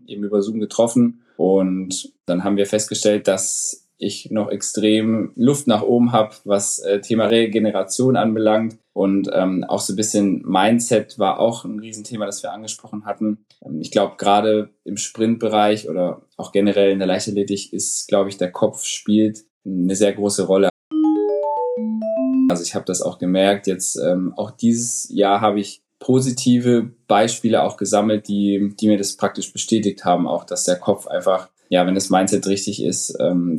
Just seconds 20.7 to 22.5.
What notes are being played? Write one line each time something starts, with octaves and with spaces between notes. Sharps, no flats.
D#4
G#5
G#4
D5
A5
B4
A3
E5
C4
C4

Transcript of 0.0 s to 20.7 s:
eben über Zoom getroffen und dann haben wir festgestellt, dass ich noch extrem Luft nach oben habe, was äh, Thema Regeneration anbelangt. Und ähm, auch so ein bisschen Mindset war auch ein Riesenthema, das wir angesprochen hatten. Ähm, ich glaube, gerade im Sprintbereich oder auch generell in der Leichtathletik ist, glaube ich, der Kopf spielt eine sehr große Rolle.